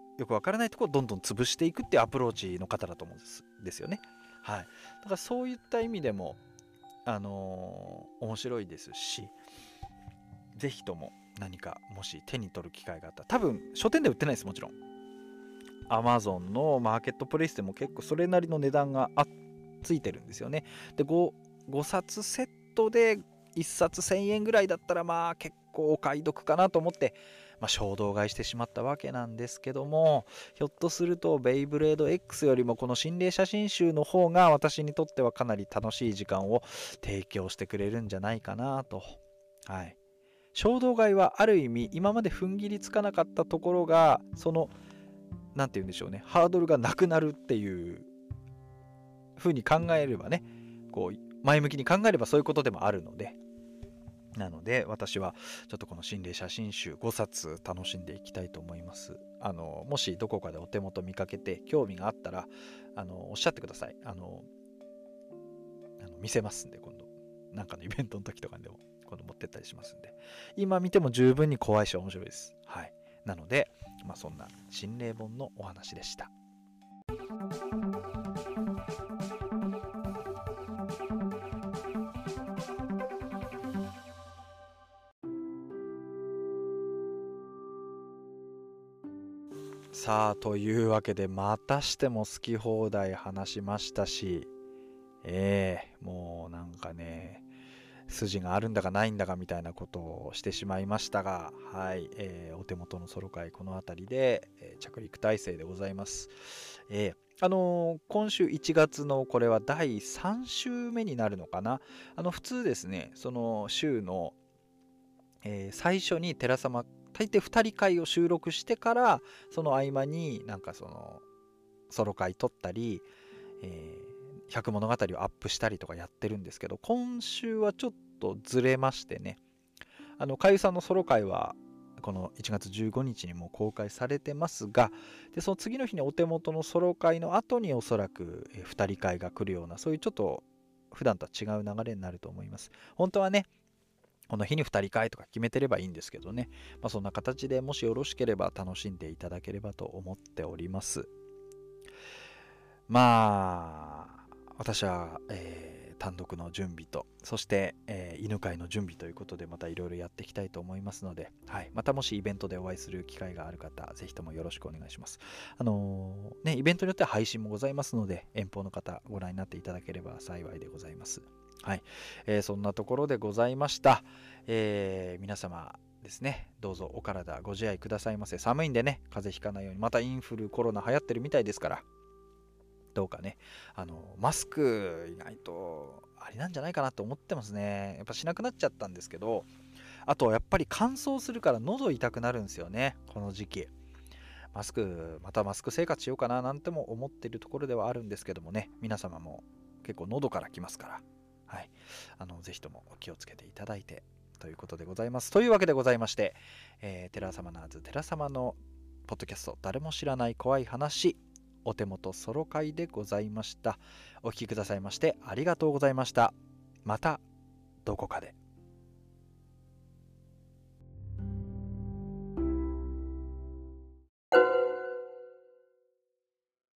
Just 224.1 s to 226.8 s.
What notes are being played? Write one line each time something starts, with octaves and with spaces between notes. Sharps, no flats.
F#4 B4 C5 F#5